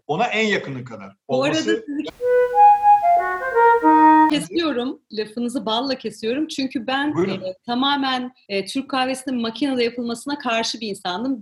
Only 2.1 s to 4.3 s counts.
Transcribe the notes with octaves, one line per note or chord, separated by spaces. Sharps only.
B4
G#5
G#5
F5
F#4
C5
A#4
D#4